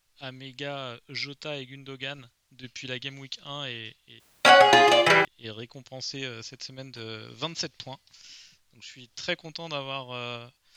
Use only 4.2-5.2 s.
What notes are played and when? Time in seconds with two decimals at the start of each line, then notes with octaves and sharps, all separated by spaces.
4.45 C#4 C#5 F5 F#5
4.61 G#4
4.73 F4 G#4
4.88 F4 D5
5.06 E3 G3